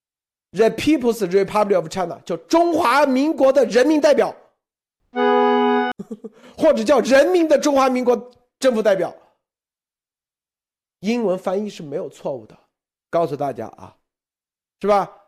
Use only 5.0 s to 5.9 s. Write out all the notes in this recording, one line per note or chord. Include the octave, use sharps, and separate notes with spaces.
B3 G#4 F#5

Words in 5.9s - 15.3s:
或者叫人民的中华民国政府代表。英文翻译是没有错误的，告诉大家啊，是吧？